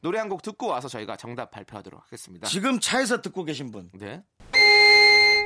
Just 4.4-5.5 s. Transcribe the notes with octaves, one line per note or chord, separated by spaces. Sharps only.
G#4 C7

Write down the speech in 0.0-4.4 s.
노래 한 곡 듣고 와서 저희가 정답 발표하도록 하겠습니다. 지금 차에서 듣고 계신 분, 네.